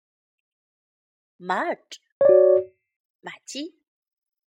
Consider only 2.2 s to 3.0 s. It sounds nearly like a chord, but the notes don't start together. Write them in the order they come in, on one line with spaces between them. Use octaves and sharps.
C#5 D5 F#4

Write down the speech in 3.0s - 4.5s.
马基。